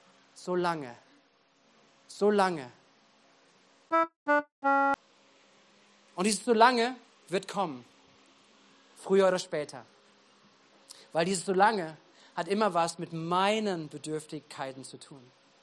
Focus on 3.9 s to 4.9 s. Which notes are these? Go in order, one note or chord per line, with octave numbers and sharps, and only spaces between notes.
E4
D4
C#4